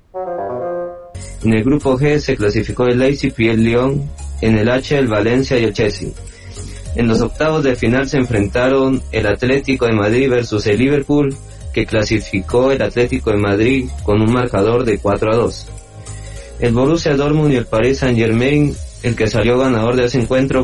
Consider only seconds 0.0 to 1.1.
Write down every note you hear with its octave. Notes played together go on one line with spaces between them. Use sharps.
F#3
F3
G2
B2
F3